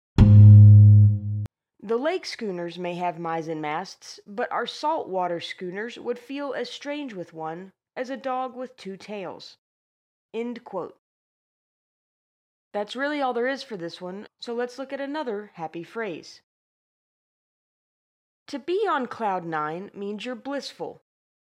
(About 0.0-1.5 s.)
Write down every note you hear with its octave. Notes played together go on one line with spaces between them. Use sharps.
G#2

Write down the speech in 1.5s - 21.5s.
The lake schooners may have mizzen masts, but our salt water schooners would feel as strange with one as a dog with two tails. End quote. That's really all there is for this one, so let's look at another happy phrase. To be on cloud nine means you're blissful.